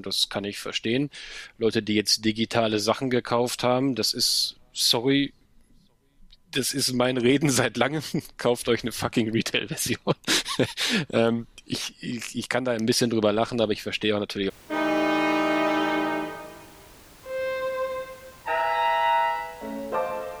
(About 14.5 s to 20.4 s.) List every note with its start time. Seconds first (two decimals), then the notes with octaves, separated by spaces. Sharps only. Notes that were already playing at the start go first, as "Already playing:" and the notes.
14.70 E3 G3 A3 D#4
17.28 C5
18.46 B4 E5 G#5 A#5
19.61 A3 C#4
19.92 A4 C5 D#5 F5 A5 D6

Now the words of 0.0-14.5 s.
Das kann ich verstehen. Leute, die jetzt digitale Sachen gekauft haben, das ist, sorry, das ist mein Reden seit langem. Kauft euch eine fucking Retail-Version. ähm, ich, ich, ich kann da ein bisschen drüber lachen, aber ich verstehe auch natürlich